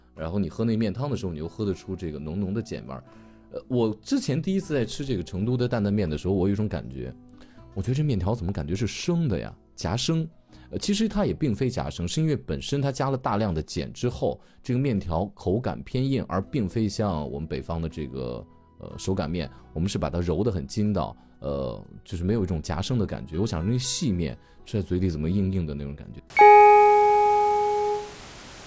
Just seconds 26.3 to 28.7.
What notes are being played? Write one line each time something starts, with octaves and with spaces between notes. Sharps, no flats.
G#4 G#5 C#7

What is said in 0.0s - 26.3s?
然后你喝那面汤的时候，你又喝得出这个浓浓的碱味儿。呃，我之前第一次在吃这个成都的担担面的时候，我有一种感觉，我觉得这面条怎么感觉是生的呀，夹生。呃，其实它也并非夹生，是因为本身它加了大量的碱之后，这个面条口感偏硬，而并非像我们北方的这个呃手擀面，我们是把它揉得很筋道，呃，就是没有一种夹生的感觉。我想那细面吃在嘴里怎么硬硬的那种感觉。